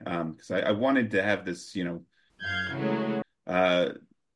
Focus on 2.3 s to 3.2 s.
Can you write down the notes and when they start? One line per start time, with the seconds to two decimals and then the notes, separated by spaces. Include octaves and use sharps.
2.42 F#2 F5 G6 G#6
2.73 C#3 E3 F#3 G#3 A3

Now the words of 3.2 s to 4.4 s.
uh